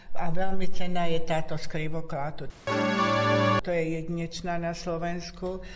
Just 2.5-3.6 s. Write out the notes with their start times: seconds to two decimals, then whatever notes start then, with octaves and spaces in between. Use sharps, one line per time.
2.67 A2 G3 D4 C#5
2.98 D5